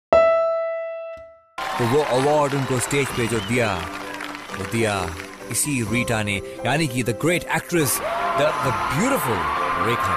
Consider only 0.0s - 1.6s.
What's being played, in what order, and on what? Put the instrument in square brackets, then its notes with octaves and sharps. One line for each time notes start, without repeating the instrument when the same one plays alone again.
[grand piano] E5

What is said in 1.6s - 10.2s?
तो वो अवार्ड उनको स्टेज पे जो दिया, वो दिया। इसी रीटा ने, यानी कि the great actress the beautiful Rekha